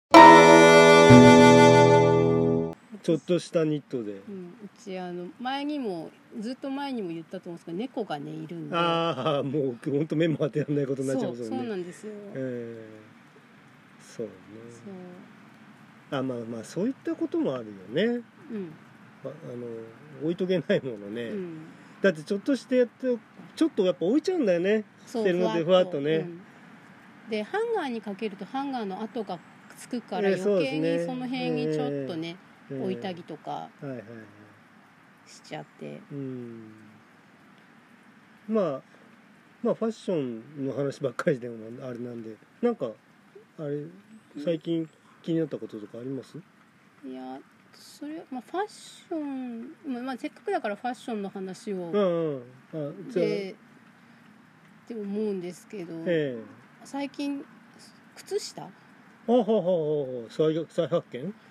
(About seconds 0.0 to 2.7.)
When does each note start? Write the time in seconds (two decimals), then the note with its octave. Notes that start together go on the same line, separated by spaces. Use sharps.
0.14 E2 D4 E4 A#5
1.10 B2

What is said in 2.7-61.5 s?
ちょっとしたニットで、うん、うちあの前にもずっと前にも言ったと思うんですけど猫がねいるんで。ああもう本当目も当てられないことになっちゃうそうますよね。なんですよ、ええそうね。そう。あまあまあそういったこともあるよね。うん。ああの置いとけないものね、うん。だってちょっとしてやってちょっとやっぱ置いちゃうんだよね。してるのでふわっと。ね。うん。でハンガーにかけるとハンガーの跡がつくから余計にその辺にちょっとね、ええ置いたりとかはいはいはい。しちゃって。うん。まあまあファッションの話ばっかりでもあれなんで。なんかあれ最近気になったこととかあります？いやそれまあファッション、まあまあ、せっかくだからファッションの話をうんうん。あじゃあ。でって思うんですけど、え最近靴下？えあはははは再再発見？